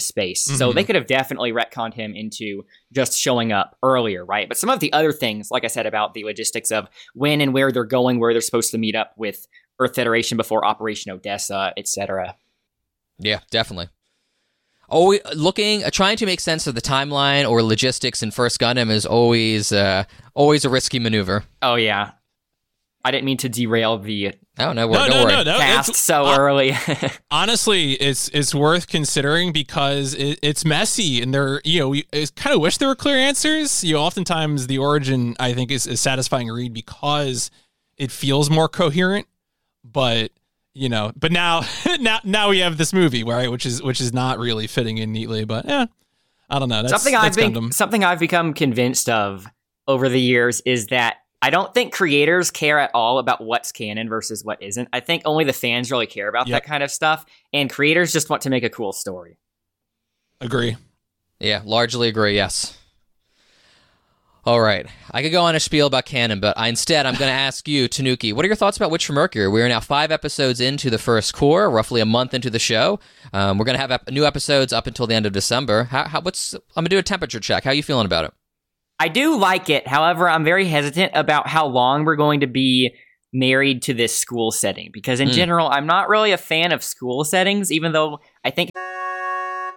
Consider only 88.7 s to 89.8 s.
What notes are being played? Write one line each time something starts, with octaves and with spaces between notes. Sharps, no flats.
F#4 C#5